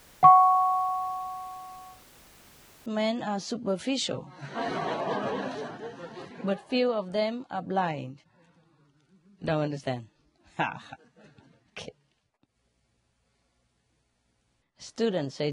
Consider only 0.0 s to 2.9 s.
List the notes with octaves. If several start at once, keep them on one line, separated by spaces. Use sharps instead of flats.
F#5 C#6